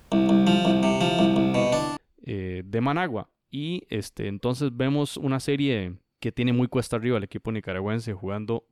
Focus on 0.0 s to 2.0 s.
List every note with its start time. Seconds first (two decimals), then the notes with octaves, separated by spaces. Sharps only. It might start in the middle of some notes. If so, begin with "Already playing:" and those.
0.12 C2
0.29 C2
0.47 F3
0.65 C2
0.83 C3
1.01 F3
1.19 C2
1.36 C2
1.55 B2
1.72 D4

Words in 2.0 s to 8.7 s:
eh, de Managua. Y este, entonces vemos una serie que tiene muy cuesta arriba el equipo nicaragüense jugando